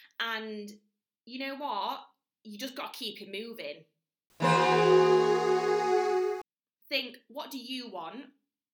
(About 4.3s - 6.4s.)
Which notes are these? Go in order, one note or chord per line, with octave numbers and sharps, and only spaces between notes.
E3 A#3 F#4 G#4 C5